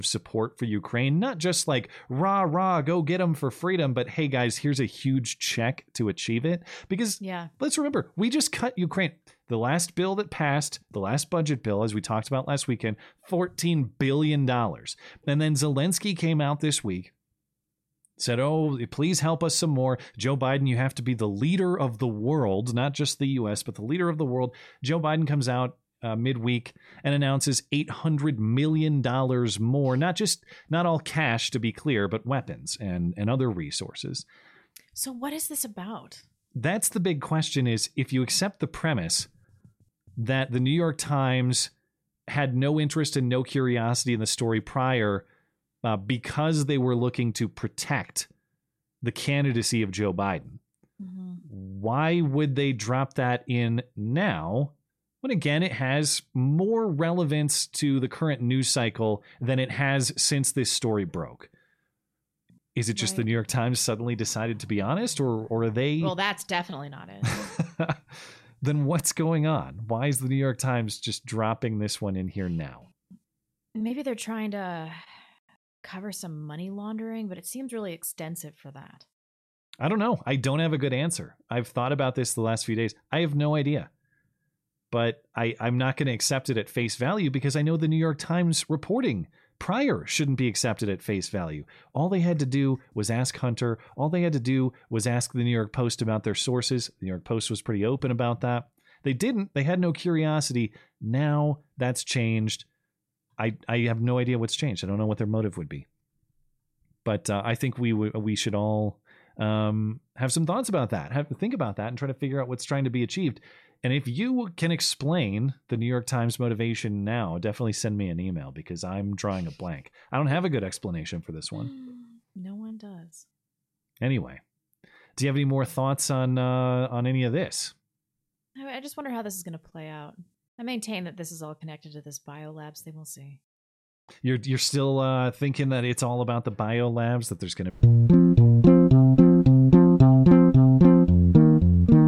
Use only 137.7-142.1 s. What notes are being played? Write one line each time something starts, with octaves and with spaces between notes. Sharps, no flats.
A#2
F3 C4
A#2
F3 C4
C3
F3 C4
C3
F3 C4
C3
F3
C4
C3
F3 C4
F2
D#3 A#3
F2
D#3 A#3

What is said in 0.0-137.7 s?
of support for Ukraine? Not just like, rah, rah, go get them for freedom, but hey, guys, here's a huge check to achieve it. Because Yeah. let's remember, we just cut Ukraine. The last bill that passed, the last budget bill, as we talked about last weekend, $14 billion. And then Zelensky came out this week said, Oh, please help us some more. Joe Biden, you have to be the leader of the world, not just the US, but the leader of the world. Joe Biden comes out uh, midweek and announces $800 million more, not just, not all cash to be clear, but weapons and, and other resources. So what is this about? That's the big question is if you accept the premise that the New York Times had no interest and no curiosity in the story prior uh, because they were looking to protect the candidacy of Joe Biden. Why would they drop that in now? When again, it has more relevance to the current news cycle than it has since this story broke. Is it just the New York Times suddenly decided to be honest, or or are they? Well, that's definitely not it. then what's going on? Why is the New York Times just dropping this one in here now? Maybe they're trying to cover some money laundering, but it seems really extensive for that. I don't know. I don't have a good answer. I've thought about this the last few days. I have no idea. But I, I'm not going to accept it at face value because I know the New York Times reporting prior shouldn't be accepted at face value. All they had to do was ask Hunter. All they had to do was ask the New York Post about their sources. The New York Post was pretty open about that. They didn't. They had no curiosity. Now that's changed. I, I have no idea what's changed. I don't know what their motive would be. But uh, I think we w- we should all um, have some thoughts about that. Have think about that and try to figure out what's trying to be achieved. And if you can explain the New York Times motivation now, definitely send me an email because I'm drawing a blank. I don't have a good explanation for this one. No one does. Anyway, do you have any more thoughts on uh, on any of this? I I just wonder how this is going to play out. I maintain that this is all connected to this biolabs thing. We'll see. You're you're still uh, thinking that it's all about the biolabs that there's going to